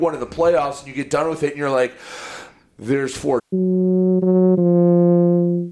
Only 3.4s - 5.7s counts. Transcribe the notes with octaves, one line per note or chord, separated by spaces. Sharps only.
F#3
F#3
F3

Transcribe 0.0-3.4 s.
one of the playoffs, and you get done with it, and you're like, there's four